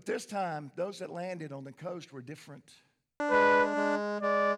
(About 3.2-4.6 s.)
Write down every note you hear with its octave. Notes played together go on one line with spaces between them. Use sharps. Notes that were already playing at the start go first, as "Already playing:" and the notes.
Already playing: D4
G#3 B4
G#3
G#3 D5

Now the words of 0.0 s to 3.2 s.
this time, those that landed on the coast were different.